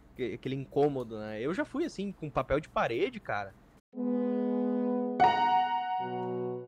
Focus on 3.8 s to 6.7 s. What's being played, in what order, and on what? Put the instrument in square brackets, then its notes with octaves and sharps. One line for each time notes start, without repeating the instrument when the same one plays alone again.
[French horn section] G#3 B3
[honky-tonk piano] F#5 A#5
[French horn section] B2 F#3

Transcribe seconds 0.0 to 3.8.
aquele incômodo, né? Eu já fui assim, com papel de parede, cara.